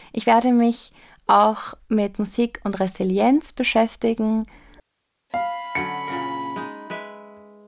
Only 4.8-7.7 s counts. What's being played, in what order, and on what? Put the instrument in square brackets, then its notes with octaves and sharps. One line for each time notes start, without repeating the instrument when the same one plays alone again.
[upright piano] F5 [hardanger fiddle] B5
[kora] D3 F#3 C#4 [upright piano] C#7
[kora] A#2 C#3 A#4
G#3 D#4
G#3 B4 E5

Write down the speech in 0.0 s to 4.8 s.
Ich werde mich auch mit Musik und Resilienz beschäftigen